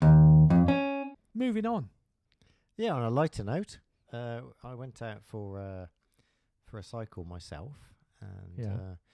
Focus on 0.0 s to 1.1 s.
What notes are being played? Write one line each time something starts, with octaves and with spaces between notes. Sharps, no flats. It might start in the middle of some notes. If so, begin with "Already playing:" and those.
D#2
F2
C#4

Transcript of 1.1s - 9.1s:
Moving on. Yeah, on a lighter note, uh, I went out for uh, for a cycle myself, and Yeah.